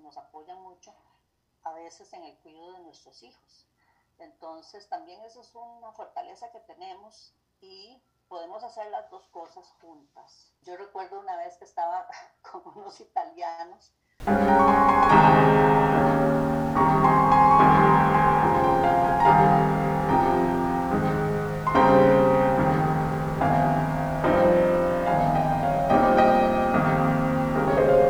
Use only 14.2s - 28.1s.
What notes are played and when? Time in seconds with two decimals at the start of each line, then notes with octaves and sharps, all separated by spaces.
14.27 G#2 G3 C#4 F5 G#5
14.48 G5 A#5
14.59 C#6
14.68 G#5 C6
14.88 G#5 C6
15.03 G#5
15.09 C#2 C3 D#3 G#3 D#4 G5 A#5
15.93 D#2 D#3 A#3 C#4
16.75 F2 C3 D#3 G3 A#5 C#6
17.04 G#5 C6
17.31 G#5 C6
17.51 C#6
17.59 F1 F2 D#3 G3 G#5 C6
17.77 C6
17.86 G5 A#5
18.14 G#5 C6
18.42 F2 C#3 F3 G5 A#5
18.54 C6
18.63 G5 A#5
18.84 F5 G#5
19.04 F5 G#5
19.20 A#5
19.25 F1 F2 D#3 G3 F5 G#5
20.09 F2 C3 F3 G5 A#5
20.91 G#2 D#3 G#3 D#4
21.67 C6
21.74 D#2 C#3 G3 C4 G5 A#5
22.58 F1 F2 D#3
23.40 G1 F2 D#3 F5 G#5
24.24 G2 F3 C4 D#4
25.06 G1 F2 D#3 F5 G#5
25.35 D#5 G5
25.63 C#5 F5
25.90 A#1 A#2 G3 C4 D#4 D#5 G5
26.17 D#5 G5
26.74 F2 C3 D#3 A#3
27.56 D#2 C#3 G#3 A#4
27.68 C#5
27.77 C5 D#5
27.88 F5